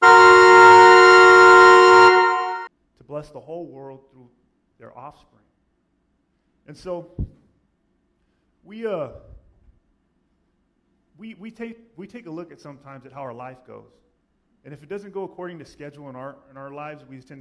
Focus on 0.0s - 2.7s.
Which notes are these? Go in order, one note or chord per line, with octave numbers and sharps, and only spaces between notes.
F#4 A#4 C6 F6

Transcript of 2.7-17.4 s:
to bless the whole world through their offspring. And so, we, uh, we, we, take, we take a look at sometimes at how our life goes. And if it doesn't go according to schedule in our, in our lives, we tend